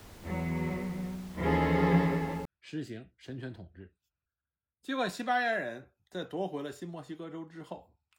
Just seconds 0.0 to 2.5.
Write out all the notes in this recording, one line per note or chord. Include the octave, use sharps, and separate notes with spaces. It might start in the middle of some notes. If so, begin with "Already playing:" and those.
E2 F#3
D#2 E3 F3 C#4 G#4 A4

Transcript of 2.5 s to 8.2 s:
实行神权统治。尽管西班牙人在夺回了新墨西哥州之后，